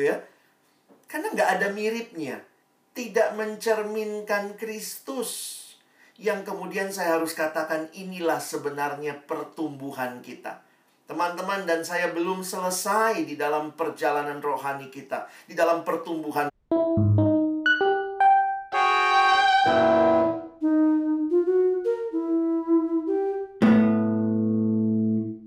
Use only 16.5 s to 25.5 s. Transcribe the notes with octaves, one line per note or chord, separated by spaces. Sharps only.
E4
G#2
D#4
F#6
G4
G5
F#4 G#4 C#5 G5
F#2 A#2 E3 F#3 B3 E4
D#4
F4
F#4
A#4
E4
G4
A2 B3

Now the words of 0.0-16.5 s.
ya. Karena nggak ada miripnya. Tidak mencerminkan Kristus. Yang kemudian saya harus katakan inilah sebenarnya pertumbuhan kita. Teman-teman dan saya belum selesai di dalam perjalanan rohani kita, di dalam pertumbuhan